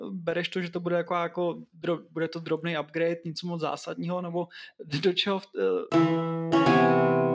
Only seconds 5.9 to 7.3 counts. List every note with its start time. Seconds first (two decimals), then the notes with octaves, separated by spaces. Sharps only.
5.92 E3 E5
6.52 E3 C#4
6.66 C3 E3 B3 G#5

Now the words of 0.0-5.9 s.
Bereš to, že to bude jako, jako bude to drobný upgrade, nic moc zásadního, nebo do čeho eh,